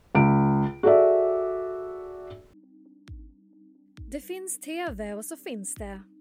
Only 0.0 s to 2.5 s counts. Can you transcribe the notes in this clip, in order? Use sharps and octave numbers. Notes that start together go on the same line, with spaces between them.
C#2 D7
F#4 G#4 A4 D5 E5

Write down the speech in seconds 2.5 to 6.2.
Det finns tv och så finns det